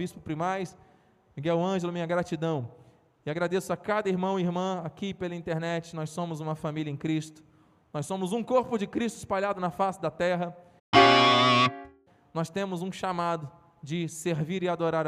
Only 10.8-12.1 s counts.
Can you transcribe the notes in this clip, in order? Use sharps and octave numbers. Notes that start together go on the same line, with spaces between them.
B2 C#4 F4 G4